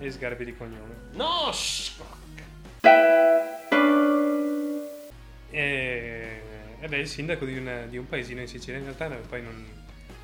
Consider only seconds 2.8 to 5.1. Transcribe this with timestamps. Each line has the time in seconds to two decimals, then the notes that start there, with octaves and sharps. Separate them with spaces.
2.84 E4 B4 E5 G5
3.71 C#4 D4 B4 D5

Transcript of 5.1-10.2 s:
E... Ed è il sindaco di, una- di un paesino in Sicilia. In realtà poi non...